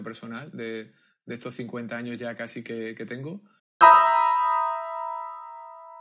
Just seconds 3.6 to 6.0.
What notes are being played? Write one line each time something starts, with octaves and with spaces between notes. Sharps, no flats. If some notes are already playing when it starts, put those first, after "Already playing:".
E5 A#5 B5 D#6 E6 G6